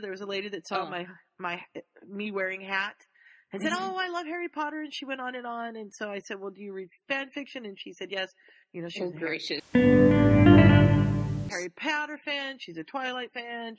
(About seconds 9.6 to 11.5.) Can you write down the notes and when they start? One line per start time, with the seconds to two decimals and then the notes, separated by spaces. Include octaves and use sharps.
9.75 A1 G2 D3 B3
10.11 D4
10.46 F4
10.58 E4
10.69 D4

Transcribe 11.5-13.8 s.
Harry Potter fan. She's a Twilight fan.